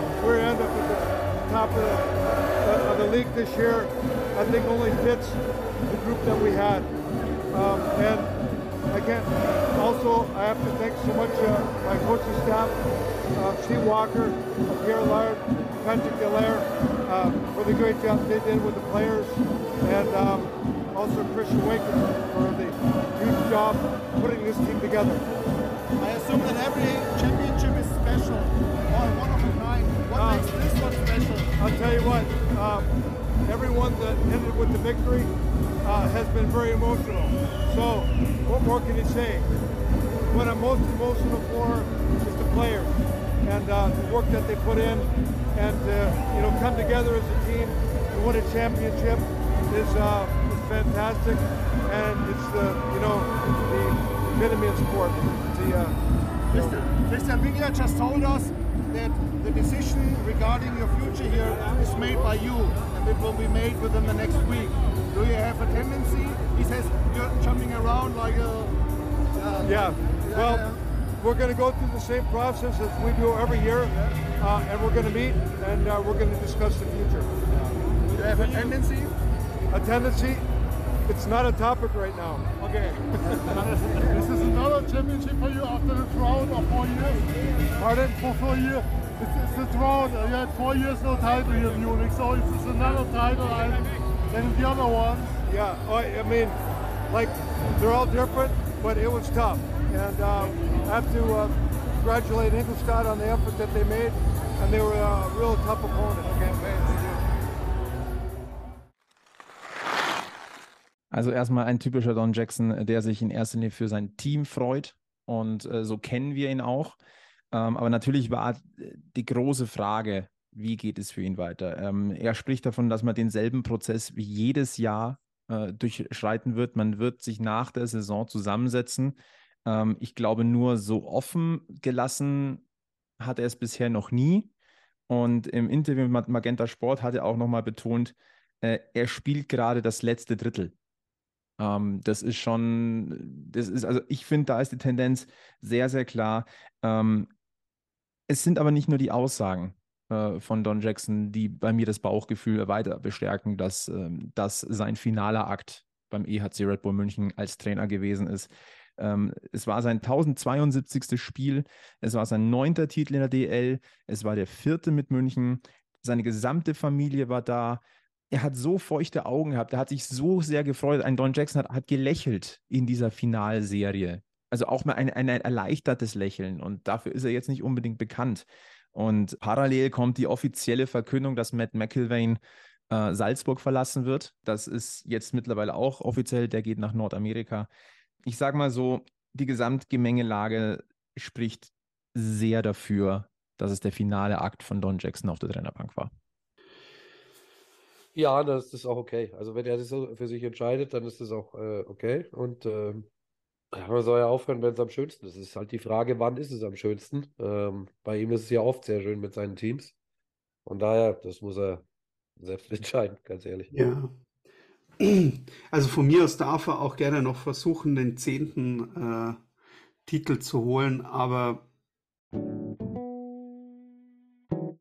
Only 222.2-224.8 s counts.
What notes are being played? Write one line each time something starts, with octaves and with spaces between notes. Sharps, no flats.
G#1 A2 F#3 D4
B1 G2 A#2 A3
B3
D#3 E3 F#3 G#3